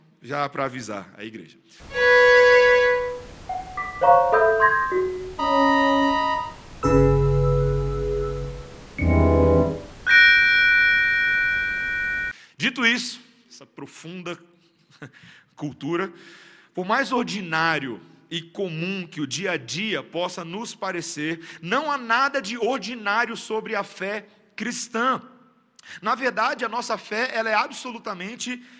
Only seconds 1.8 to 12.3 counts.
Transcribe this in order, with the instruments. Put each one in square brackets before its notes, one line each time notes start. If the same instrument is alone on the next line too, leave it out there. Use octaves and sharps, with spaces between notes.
[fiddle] B4 C#5
[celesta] F#5
D6 B6
C5 C#5 F5 A#5 C#6
A4 E5 B5 D#6 E6 G6
C6 D#6 G6 G#6 A#6
F#4
[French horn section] C#4 [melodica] D#5 A#5 B5
[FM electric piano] G1 C#3 G#4 B4 E6
[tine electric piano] E2 C#7 [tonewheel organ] D#3 C4 D4 [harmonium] E3 G3 G#3
[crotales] F#6 G6 A#6 D7